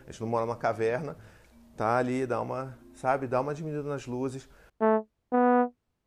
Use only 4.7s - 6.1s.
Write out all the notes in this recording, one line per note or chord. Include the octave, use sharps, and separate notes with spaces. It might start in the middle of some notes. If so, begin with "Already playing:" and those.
A3
B3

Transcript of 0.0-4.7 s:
A gente não mora numa caverna. Tá ali, dá uma, sabe, dá uma diminuída nas luzes,